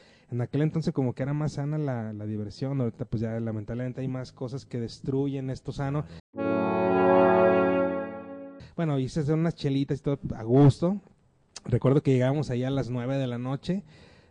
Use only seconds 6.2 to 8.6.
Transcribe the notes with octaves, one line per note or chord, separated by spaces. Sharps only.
F#2 A2 C#4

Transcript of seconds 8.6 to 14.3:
Bueno, hice unas chelitas y todo a gusto. Recuerdo que llegamos ahí a las nueve de la noche